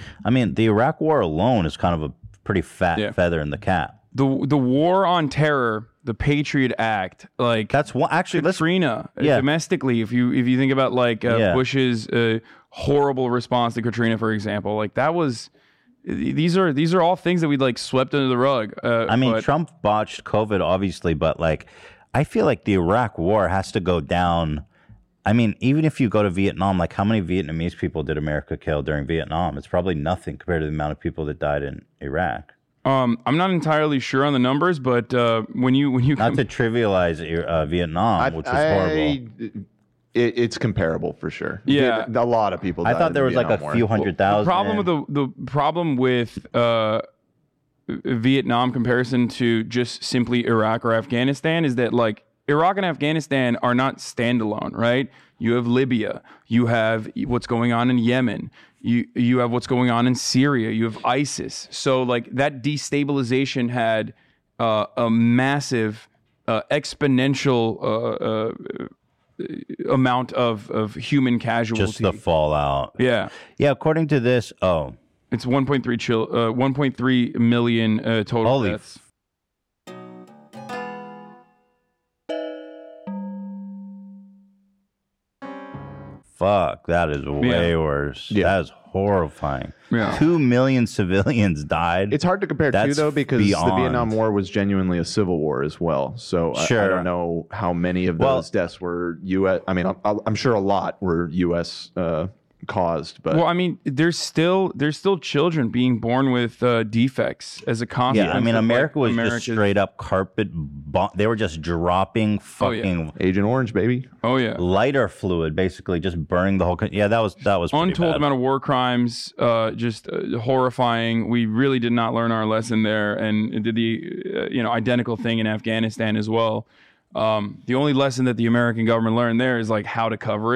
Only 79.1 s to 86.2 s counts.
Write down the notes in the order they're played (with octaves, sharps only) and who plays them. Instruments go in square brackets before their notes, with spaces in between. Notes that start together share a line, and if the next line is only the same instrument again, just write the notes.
[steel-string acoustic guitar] B2 F#3 D#4
D2
A2 C3 G#5
[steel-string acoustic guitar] E3 G#3 F#5 [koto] B3 F4
[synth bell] D#4 B4 C#5 D#5 E5
G3
[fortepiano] G3 C4 C#4
[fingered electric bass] C#2 G2 C#3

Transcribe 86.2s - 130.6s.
fuck, that is way Yeah. worse. Yeah. That is horrifying. Yeah. Two million civilians died. It's hard to compare That's too, though, because the. Vietnam War was genuinely a civil war as well. So I- I, don't know how many of Well- those deaths were U.S. I mean, I'm, I'm sure a lot were U.S. Uh, caused, but Well, I mean, there's still there's still children being born with uh, defects as a consequence. yeah, I mean, America was just straight up carpet. Bomb- they were just dropping Oh, yeah. fucking Agent Orange, baby. Oh yeah, lighter fluid, basically just burning the whole. country. Yeah, that was that was untold bad. amount of war crimes, uh, just uh, horrifying. We really did not learn our lesson there, and did the uh, you know identical thing in Afghanistan as well. Um, the only lesson that the American government learned there is like how to cover